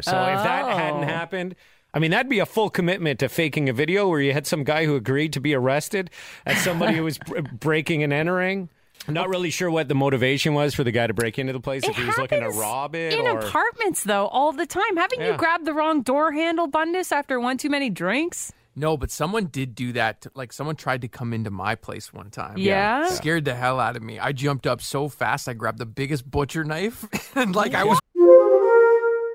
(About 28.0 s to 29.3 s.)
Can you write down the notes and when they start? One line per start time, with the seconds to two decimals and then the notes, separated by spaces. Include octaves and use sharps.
28.16 F4
28.27 C5
28.38 G#4
28.49 G4
28.59 A#4